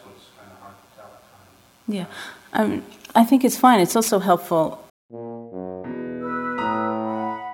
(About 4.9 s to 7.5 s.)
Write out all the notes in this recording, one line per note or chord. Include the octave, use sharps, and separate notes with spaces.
A#2
F#2
E2 B2
B4 E6
A2 A#5 D#6
F#5 B5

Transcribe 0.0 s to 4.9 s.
what's kind of hard to tell at times. Yeah, um, I think it's fine. It's also helpful.